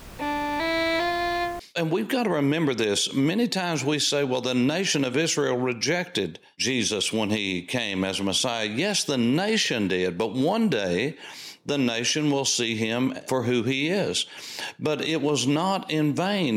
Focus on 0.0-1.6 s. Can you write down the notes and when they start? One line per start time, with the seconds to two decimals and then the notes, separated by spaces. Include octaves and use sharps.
0.19 D4
0.60 E4
1.00 F4